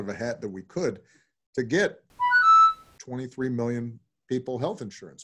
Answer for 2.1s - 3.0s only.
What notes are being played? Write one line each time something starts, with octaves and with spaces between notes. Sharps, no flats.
B5
F#6
E6